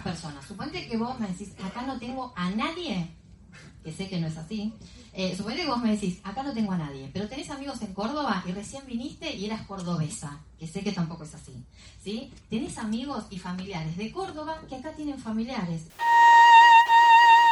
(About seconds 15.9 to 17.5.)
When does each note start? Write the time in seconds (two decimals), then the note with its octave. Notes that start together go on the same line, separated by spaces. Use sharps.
16.05 A#5
16.89 A#5